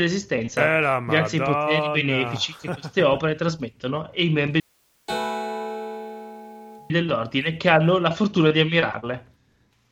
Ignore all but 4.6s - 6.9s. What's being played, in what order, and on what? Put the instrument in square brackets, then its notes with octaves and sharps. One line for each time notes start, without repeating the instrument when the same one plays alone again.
[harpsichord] A3 F#4 [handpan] A4 B4 [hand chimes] G#5